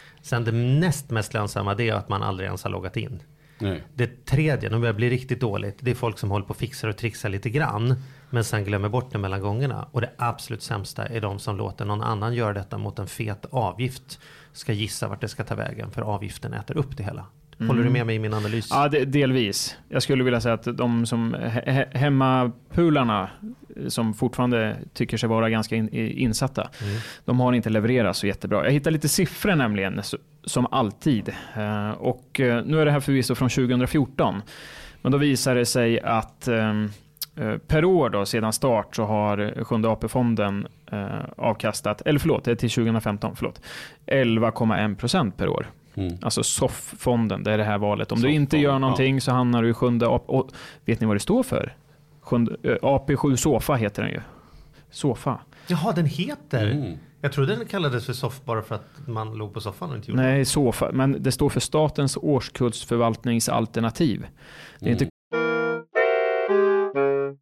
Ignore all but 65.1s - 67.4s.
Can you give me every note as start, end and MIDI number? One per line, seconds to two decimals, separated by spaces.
65.33 65.76 52
65.33 65.76 58
65.33 65.76 70
65.95 66.45 66
65.95 66.45 67
65.95 66.45 70
65.95 66.45 72
65.95 66.45 76
65.95 66.45 78
66.49 66.86 56
66.49 66.86 67
66.95 67.26 49